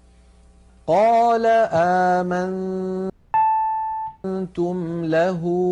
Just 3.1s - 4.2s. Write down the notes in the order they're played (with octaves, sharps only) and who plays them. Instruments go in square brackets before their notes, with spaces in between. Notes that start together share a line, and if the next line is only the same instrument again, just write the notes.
[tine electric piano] A5